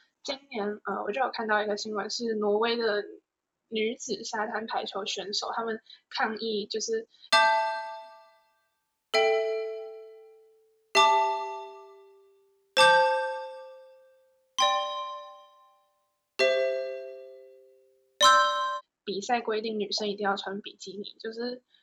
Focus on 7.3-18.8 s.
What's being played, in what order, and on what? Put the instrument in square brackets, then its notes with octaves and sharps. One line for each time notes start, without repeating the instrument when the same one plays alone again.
[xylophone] E5 A5 D6 G6
A4 E5 G5
G4 E5 A5 D6
C5 A5 D6 G6
D5 G5 C6
G4 C5 E5
D5 C6 E6 G6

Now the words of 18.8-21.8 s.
比赛规定女生一定要穿比基尼，就是